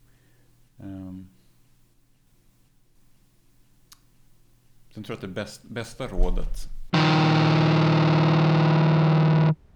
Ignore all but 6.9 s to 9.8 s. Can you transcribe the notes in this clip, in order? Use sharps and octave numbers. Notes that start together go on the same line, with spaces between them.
D#3 F3